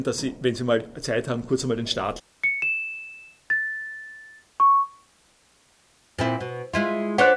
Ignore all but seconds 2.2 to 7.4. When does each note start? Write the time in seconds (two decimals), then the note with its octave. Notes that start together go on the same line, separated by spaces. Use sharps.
2.44 C#7
2.62 E7
3.50 A6
4.60 C#6
6.19 A#2 C4 E4
6.41 B2
6.74 G#3 E4 F4
7.18 D4 C5 C#5 F#5 F#6